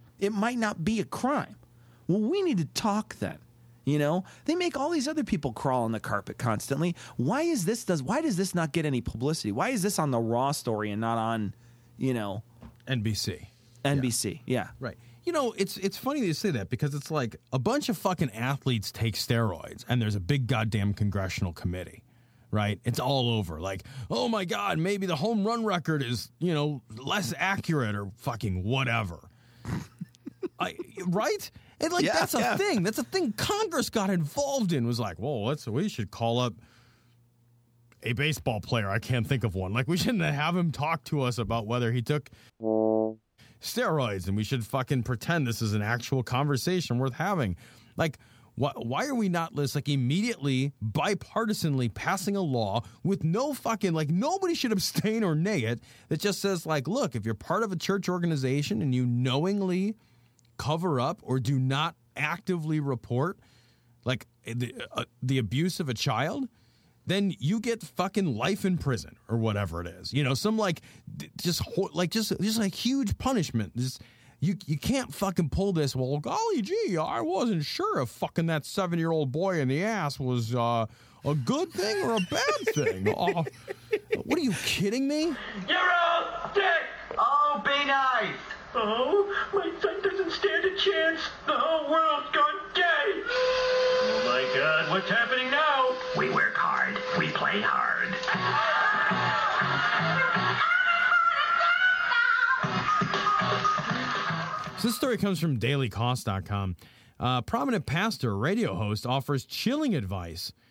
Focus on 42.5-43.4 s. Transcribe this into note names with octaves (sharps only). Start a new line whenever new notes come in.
A2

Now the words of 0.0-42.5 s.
it might not be a crime. Well, we need to talk then. You know, they make all these other people crawl on the carpet constantly. Why is this does why does this not get any publicity? Why is this on the Raw story and not on, you know, NBC? NBC? Yeah, Right. You know, it's it's funny that you say that because it's like a bunch of fucking athletes take steroids and there's a big goddamn congressional committee. Right? It's all over. Like, oh my God, maybe the home run record is, you know, less accurate or fucking whatever. I, right? And like Yeah, that's a yeah. thing. That's a thing Congress got involved in. Was like, whoa, let's we should call up a baseball player. I can't think of one. Like we shouldn't have him talk to us about whether he took